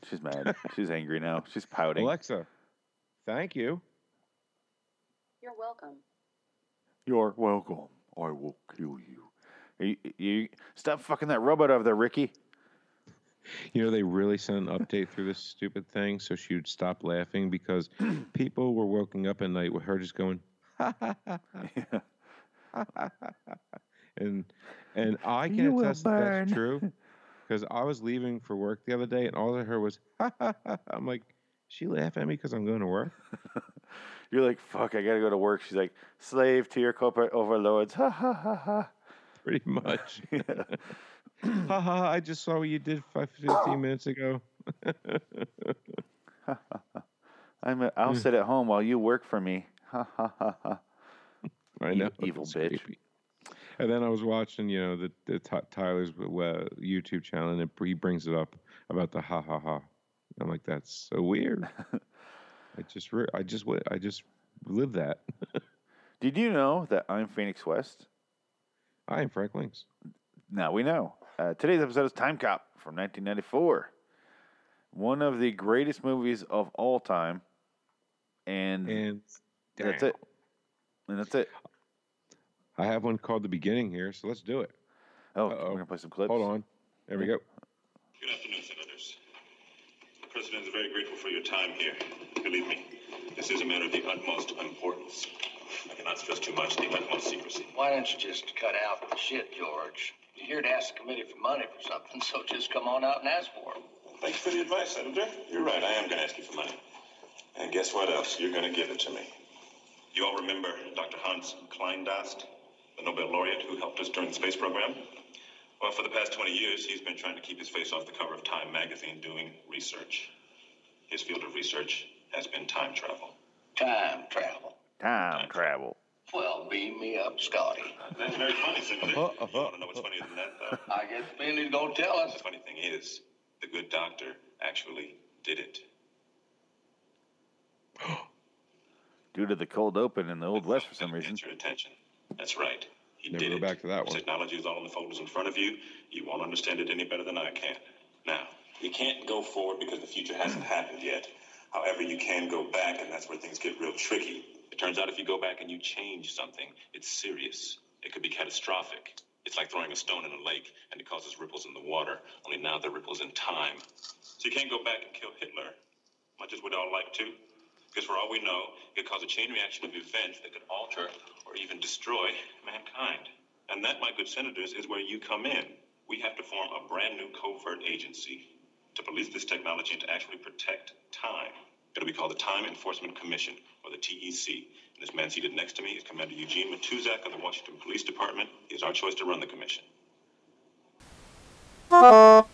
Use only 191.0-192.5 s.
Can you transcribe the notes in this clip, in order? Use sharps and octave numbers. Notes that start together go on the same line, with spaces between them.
F4
B3
A3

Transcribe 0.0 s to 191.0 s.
She's mad. she's angry now. She's pouting. Alexa, thank you. You're welcome. You're welcome. I will kill you. You, you stop fucking that robot over there, Ricky. You know, they really sent an update through this stupid thing so she would stop laughing because people were waking up at night with her just going, and and I can You will attest that that's true because I was leaving for work the other day and all I heard was, I'm like, she laugh at me because I'm going to work. You're like, fuck, I gotta go to work. She's like, slave to your corporate overlords. Ha ha ha ha. Pretty much. Haha, I just saw what you did five, 15 minutes ago. I'm a, I'll mm. sit at home while you work for me. Ha ha ha ha. I know. evil it's bitch. creepy. And then I was watching, you know, the, the Ty- Tyler's uh, YouTube channel, and it, he brings it up about the ha ha ha. I'm like, that's so weird. I just, re- I just, I just live that. Did you know that I'm Phoenix West? I am Frank Links. Now we know. Uh, today's episode is Time Cop from 1994. One of the greatest movies of all time. And, And that's damn. it. And that's it. I have one called The Beginning here, so let's do it. Oh, Uh-oh. we're going to play some clips. Hold on. There we go. Good afternoon, Senators. The President is very grateful for your time here. Believe me, this is a matter of the utmost importance. I cannot stress too much the utmost secrecy. Why don't you just cut out the shit, George? You're here to ask the committee for money for something, so just come on out and ask for it. Thanks for the advice, Senator. You're right, I am going to ask you for money. And guess what else? You're going to give it to me. You all remember Dr. Hans Kleindast, the Nobel laureate who helped us during the space program? Well, for the past 20 years, he's been trying to keep his face off the cover of Time magazine doing research. His field of research has been time travel. Time travel. Time travel. Well, beam me up, Scotty. That's very funny, Senator. Uh-huh, You uh-huh. want to know what's funnier than that, though? I guess the feeling he's gonna tell us. The funny thing is, the good doctor actually did it. Due to the cold open in the Old West for some reason. Get your attention. That's right. He Never did go it. back to that one. Technology is all in the folders in front of you. You won't understand it any better than I can. Now, you can't go forward because the future hasn't happened yet. However, you can go back, and that's where things get real tricky. It turns out if you go back and you change something, it's serious. It could be catastrophic. It's like throwing a stone in a lake, and it causes ripples in the water. Only now they're ripples in time. So you can't go back and kill Hitler, much as we'd all like to. Because for all we know, it could cause a chain reaction of events that could alter or even destroy mankind. And that, my good senators, is where you come in. We have to form a brand new covert agency to police this technology and to actually protect time. It'll be called the Time Enforcement Commission, or the TEC. And this man seated next to me is Commander Eugene Matuzak of the Washington Police Department. He is our choice to run the commission.